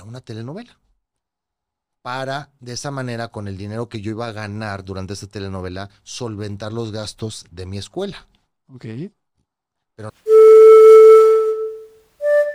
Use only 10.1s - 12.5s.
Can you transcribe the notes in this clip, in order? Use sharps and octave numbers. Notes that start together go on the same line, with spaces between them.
A4
D5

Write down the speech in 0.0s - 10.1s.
una telenovela para de esa manera, con el dinero que yo iba a ganar durante esta telenovela, solventar los gastos de mi escuela. Ok. Pero